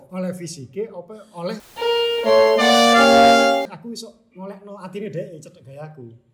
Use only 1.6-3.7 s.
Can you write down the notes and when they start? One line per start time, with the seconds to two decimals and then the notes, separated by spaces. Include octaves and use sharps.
1.77 A#4
2.25 A3 C#5 C6
2.59 A#3 D5 F#5
2.94 C#4 G4 F5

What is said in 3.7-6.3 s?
aku iso ngolekno atine dhek cetek gaya aku.